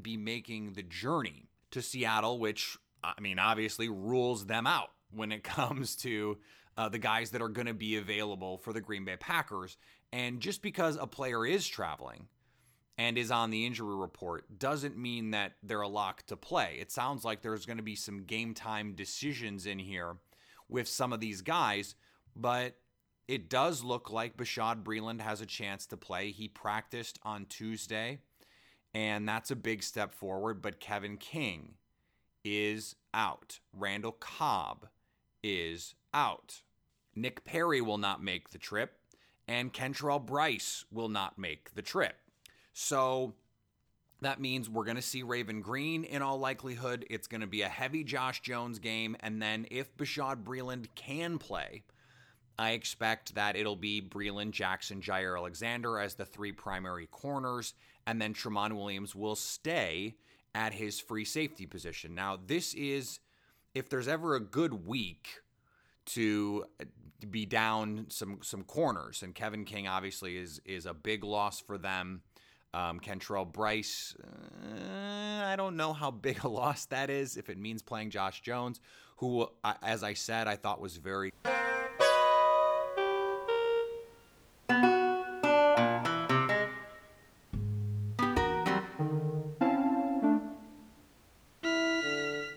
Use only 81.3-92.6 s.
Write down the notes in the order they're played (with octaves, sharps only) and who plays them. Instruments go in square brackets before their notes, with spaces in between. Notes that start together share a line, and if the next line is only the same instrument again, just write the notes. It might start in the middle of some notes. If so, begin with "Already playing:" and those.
[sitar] A#3 C4
[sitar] F#4 B4 C#5 [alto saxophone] D#5
[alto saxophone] G4
A#4
[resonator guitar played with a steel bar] B3
F#4
D4
A#2
E3
C3
G#3
[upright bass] G#2
[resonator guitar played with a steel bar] B3 G4
[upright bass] E3 A#3 [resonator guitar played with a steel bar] F#4 A#4
[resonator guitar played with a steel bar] F#3 G3 C4
[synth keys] D3 D#3
C4 C#4 E4 F5 A5
A3 D4
[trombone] E4 [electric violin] F6 B6
[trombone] D3